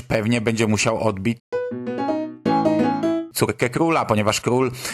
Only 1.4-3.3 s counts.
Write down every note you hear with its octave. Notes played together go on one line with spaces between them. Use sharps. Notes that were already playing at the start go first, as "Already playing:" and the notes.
B4
B2
B3
C#4
D#4
A2 E3 C#4
D#4
B3
C#4
E4